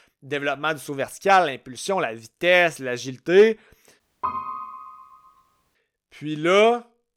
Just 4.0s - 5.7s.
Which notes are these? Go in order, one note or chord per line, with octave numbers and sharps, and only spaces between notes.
C6 C#6 D#6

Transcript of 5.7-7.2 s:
Puis là,